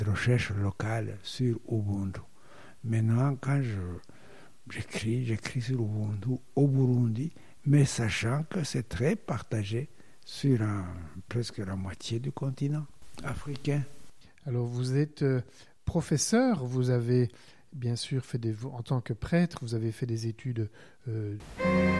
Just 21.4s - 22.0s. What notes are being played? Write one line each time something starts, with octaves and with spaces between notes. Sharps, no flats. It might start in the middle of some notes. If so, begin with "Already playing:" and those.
F2 D#3 F#3 C5